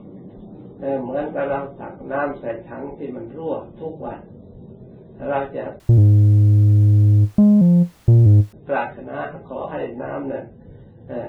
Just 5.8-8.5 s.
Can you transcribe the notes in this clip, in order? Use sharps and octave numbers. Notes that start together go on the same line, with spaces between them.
A#2
G#2
G#3
F3
A#2
G#2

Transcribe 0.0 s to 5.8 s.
แต่เหมือนกับเราตักน้ำใส่ถังที่มันรั่วทุกวันเราจะ